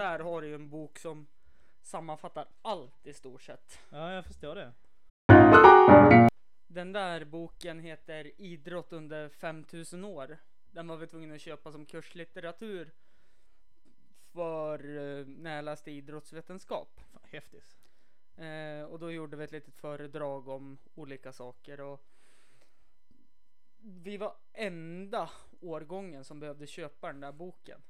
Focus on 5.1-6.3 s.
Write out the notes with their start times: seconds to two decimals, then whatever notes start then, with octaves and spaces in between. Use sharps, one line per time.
5.29 A1 D#4 F4 F#6
5.52 A4 C6 D#6 E6 F#6
5.63 F#4 G#4 G5 A#5 D6
5.88 E1 G2 G#4 D5
6.11 A#2 F5 B6 C#7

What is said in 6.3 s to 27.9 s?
Den där boken heter Idrott under 5000 år. Den var vi tvungna att köpa som kurslitteratur för eh, när jag läste idrottsvetenskap. Fan, häftigt. Eh, och då gjorde vi ett litet föredrag om olika saker och vi var enda årgången som behövde köpa den där boken.